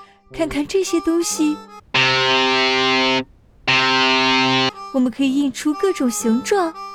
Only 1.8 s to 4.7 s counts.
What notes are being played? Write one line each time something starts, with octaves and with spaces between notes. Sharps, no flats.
C3
C3